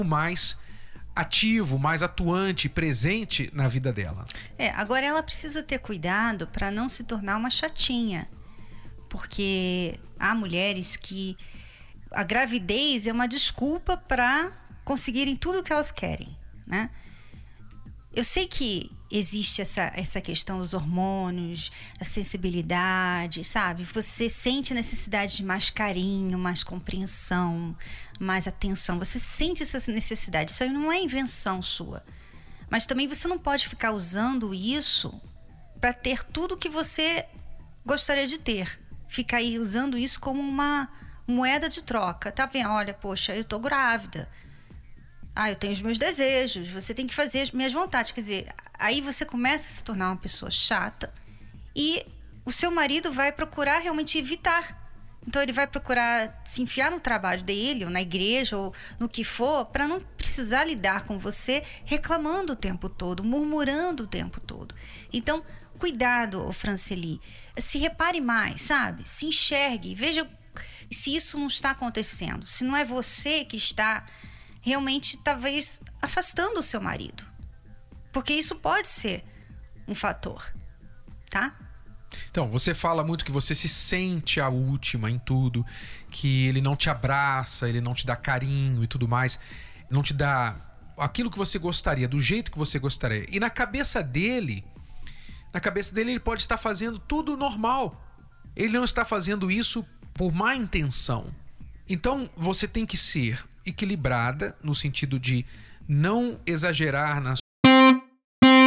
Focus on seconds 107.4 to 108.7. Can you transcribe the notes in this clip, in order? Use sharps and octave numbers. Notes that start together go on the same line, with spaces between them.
C4
C4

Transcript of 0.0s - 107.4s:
mais ativo, mais atuante, presente na vida dela. É, agora ela precisa ter cuidado para não se tornar uma chatinha. Porque há mulheres que a gravidez é uma desculpa para conseguirem tudo o que elas querem né? Eu sei que existe essa, essa questão dos hormônios, a sensibilidade, sabe? Você sente necessidade de mais carinho, mais compreensão, mais atenção. Você sente essa necessidade. Isso aí não é invenção sua. Mas também você não pode ficar usando isso para ter tudo que você gostaria de ter. Ficar aí usando isso como uma moeda de troca. Tá vendo? Olha, poxa, eu tô grávida. Ah, eu tenho os meus desejos, você tem que fazer as minhas vontades. Quer dizer, aí você começa a se tornar uma pessoa chata e o seu marido vai procurar realmente evitar. Então ele vai procurar se enfiar no trabalho dele, ou na igreja, ou no que for, para não precisar lidar com você reclamando o tempo todo, murmurando o tempo todo. Então, cuidado, Franceli. Se repare mais, sabe? Se enxergue, veja se isso não está acontecendo. Se não é você que está realmente talvez afastando o seu marido. Porque isso pode ser um fator, tá? Então, você fala muito que você se sente a última em tudo, que ele não te abraça, ele não te dá carinho e tudo mais, não te dá aquilo que você gostaria, do jeito que você gostaria. E na cabeça dele, na cabeça dele ele pode estar fazendo tudo normal. Ele não está fazendo isso por má intenção. Então, você tem que ser equilibrada, no sentido de não exagerar nas